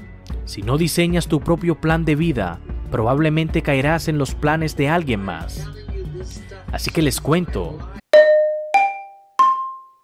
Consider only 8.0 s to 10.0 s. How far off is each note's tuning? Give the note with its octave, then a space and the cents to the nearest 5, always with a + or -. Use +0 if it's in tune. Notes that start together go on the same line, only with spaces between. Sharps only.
D#5 -30
G5 +15
C6 +15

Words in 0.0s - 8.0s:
Si no diseñas tu propio plan de vida, probablemente caerás en los planes de alguien más. Así que les cuento